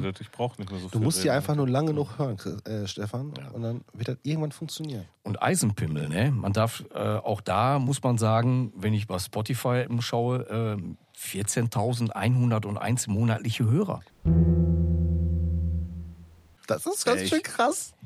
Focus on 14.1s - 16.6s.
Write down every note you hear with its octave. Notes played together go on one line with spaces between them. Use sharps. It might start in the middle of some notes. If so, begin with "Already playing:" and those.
E2 E3 F3